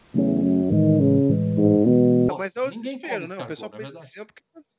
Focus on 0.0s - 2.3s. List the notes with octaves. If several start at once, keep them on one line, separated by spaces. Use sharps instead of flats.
E2 C#3 F#3 A3 C#4
F#2
A2 D#3 E3 G#3
C#3
A2 E3 G#3
G#2
B2 E3 G#3 B3